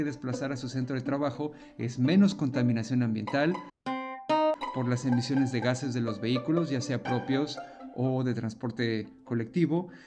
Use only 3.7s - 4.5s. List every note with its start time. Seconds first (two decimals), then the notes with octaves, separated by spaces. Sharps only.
3.86 C4
4.29 D#4